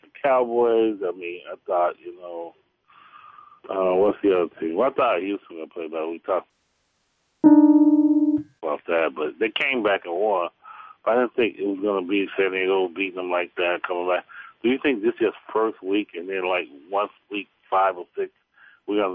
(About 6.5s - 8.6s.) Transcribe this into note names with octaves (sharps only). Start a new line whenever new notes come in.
D4 D#4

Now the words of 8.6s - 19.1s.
about that, but they came back and won. But I didn't think it was going to be San Diego beating them like that, coming back. Do you think this is first week, and then like once week five or six, we're going